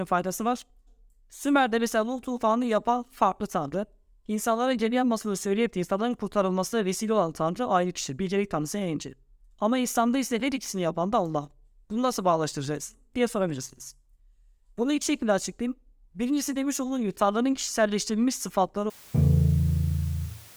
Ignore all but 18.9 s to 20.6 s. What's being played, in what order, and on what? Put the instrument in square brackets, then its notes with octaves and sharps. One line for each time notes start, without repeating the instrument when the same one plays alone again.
[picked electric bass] E2 A2 C#3 E3